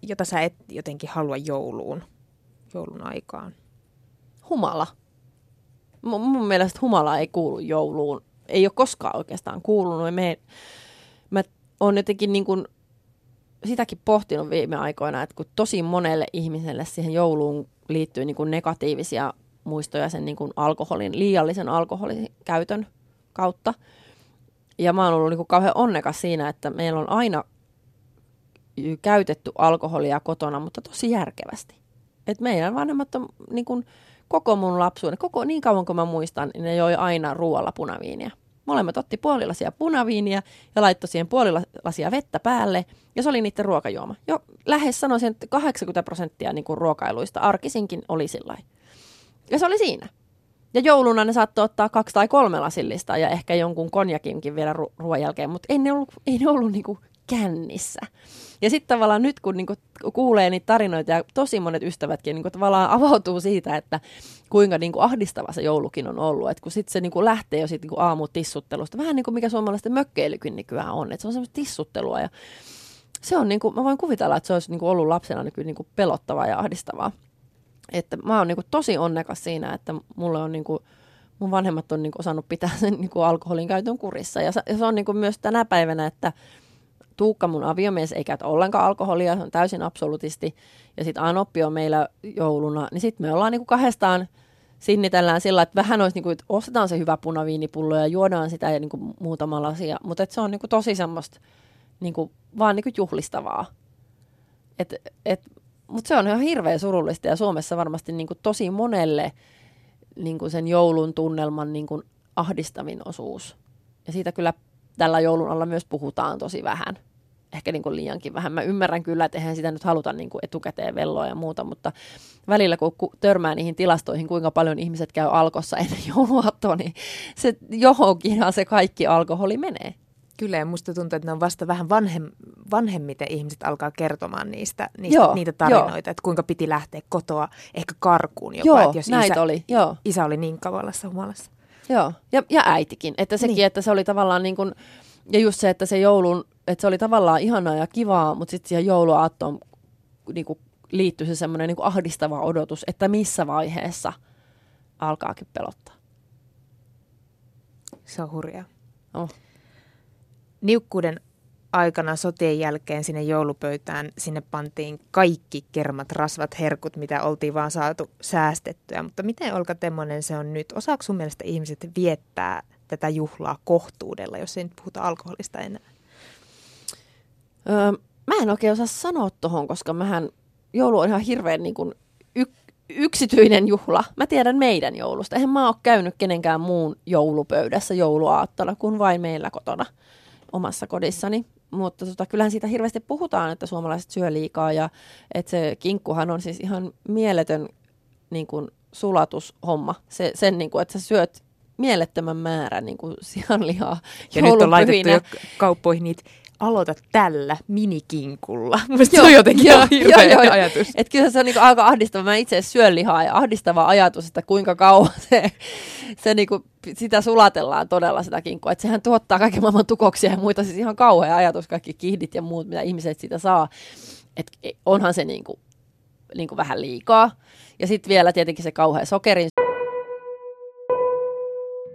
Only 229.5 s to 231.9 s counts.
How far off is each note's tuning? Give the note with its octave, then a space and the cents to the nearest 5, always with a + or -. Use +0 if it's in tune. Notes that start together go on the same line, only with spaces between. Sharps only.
B4 +0
B4 +15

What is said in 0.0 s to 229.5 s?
jota sä et jotenkin halua jouluun, joulun aikaan? Humala. M- mun mielestä humala ei kuulu jouluun. Ei ole koskaan oikeastaan kuulunut. Me, mä oon jotenkin niin kuin sitäkin pohtinut viime aikoina, että kun tosi monelle ihmiselle siihen jouluun liittyy niin kuin negatiivisia muistoja sen niin kuin alkoholin, liiallisen alkoholin käytön kautta. Ja mä oon ollut niin kuin kauhean onnekas siinä, että meillä on aina käytetty alkoholia kotona, mutta tosi järkevästi. Et meidän vanhemmat on niin kuin koko mun lapsuuden, koko niin kauan kuin mä muistan, niin ne joi aina ruoalla punaviiniä. Molemmat otti puolilasia punaviiniä ja laittoi siihen puolilasia vettä päälle, ja se oli niiden ruokajuoma. Jo lähes sanoisin, että 80 prosenttia niin ruokailuista arkisinkin oli sillä Ja se oli siinä. Ja jouluna ne saattoi ottaa kaksi tai kolme lasillista ja ehkä jonkun konjakinkin vielä ru- ruoan jälkeen, mutta ei ne ollut, ei ne ollut niin kuin kännissä. Ja sitten tavallaan nyt, kun niinku kuulee niitä tarinoita ja tosi monet ystävätkin niinku tavallaan avautuu siitä, että kuinka niinku ahdistava se joulukin on ollut. Että kun sitten se niinku lähtee jo sit niinku aamutissuttelusta, vähän niin kuin mikä suomalaisten mökkeilykin nykyään on, että se on semmoista tissuttelua ja se on niinku, mä voin kuvitella, että se olisi niinku ollut lapsena niin niinku pelottavaa ja ahdistavaa. Että mä oon niinku tosi onnekas siinä, että mulle on niinku, mun vanhemmat on niinku osannut pitää sen niinku alkoholin käytön kurissa. Ja se, ja se on niinku myös tänä päivänä, että Tuukka, mun aviomies, ei käytä ollenkaan alkoholia, se on täysin absolutisti. Ja sitten Anoppi on meillä jouluna, niin sitten me ollaan niinku kahdestaan sinnitellään sillä, että vähän olisi, niinku, että ostetaan se hyvä punaviinipullo ja juodaan sitä ja niinku muutama lasia. Mutta se on niinku tosi semmoista niinku, vaan niinku juhlistavaa. Et, et, Mutta se on ihan hirveän surullista ja Suomessa varmasti niinku tosi monelle niin kuin sen joulun tunnelman niin kuin ahdistavin osuus. Ja siitä kyllä tällä joulun alla myös puhutaan tosi vähän. Ehkä niin kuin liiankin vähän. Mä ymmärrän kyllä, että eihän sitä nyt haluta niin kuin etukäteen velloa ja muuta, mutta välillä kun törmää niihin tilastoihin, kuinka paljon ihmiset käy alkossa ennen jouluaattoa, niin se johonkinhan se kaikki alkoholi menee. Kyllä, ja musta tuntuu, että ne on vasta vähän vanhem, vanhemmiten ihmiset alkaa kertomaan niistä, niistä joo, niitä tarinoita, joo. että kuinka piti lähteä kotoa ehkä karkuun jopa, joo, että jos isä, oli, joo. isä oli niin kavalassa humalassa. Joo, ja, ja äitikin, että sekin, niin. että se oli tavallaan niin kuin, ja just se, että se joulun, että se oli tavallaan ihanaa ja kivaa, mutta sitten siihen jouluaattoon niin kuin liittyy se semmoinen niin ahdistava odotus, että missä vaiheessa alkaakin pelottaa. Se on hurjaa. Oh niukkuuden aikana sotien jälkeen sinne joulupöytään sinne pantiin kaikki kermat, rasvat, herkut, mitä oltiin vaan saatu säästettyä. Mutta miten Olka Temmonen se on nyt? Osaako sun mielestä ihmiset viettää tätä juhlaa kohtuudella, jos ei nyt puhuta alkoholista enää? Öö, mä en oikein osaa sanoa tuohon, koska mähän joulu on ihan hirveän niin kuin y- yksityinen juhla. Mä tiedän meidän joulusta. Eihän mä ole käynyt kenenkään muun joulupöydässä jouluaattona kuin vain meillä kotona omassa kodissani. Mutta tota, kyllähän siitä hirveästi puhutaan, että suomalaiset syö liikaa ja että se kinkkuhan on siis ihan mieletön niin kuin, sulatushomma. Se, sen, niin kuin, että sä syöt mielettömän määrän niin kuin sianlihaa Ja nyt on laitettu jo kauppoihin niitä aloita tällä minikinkulla. Mielestäni se on jotenkin joo, hirveä joo, joo. ajatus. Et kyllä se on niinku aika ahdistava. Mä itse syön lihaa ja ahdistava ajatus, että kuinka kauan se, se niinku, sitä sulatellaan todella sitä kinkkua. Että sehän tuottaa kaiken maailman tukoksia ja muita. Siis ihan kauhea ajatus, kaikki kihdit ja muut, mitä ihmiset siitä saa. Et onhan se niinku, niinku vähän liikaa. Ja sitten vielä tietenkin se kauhea sokerin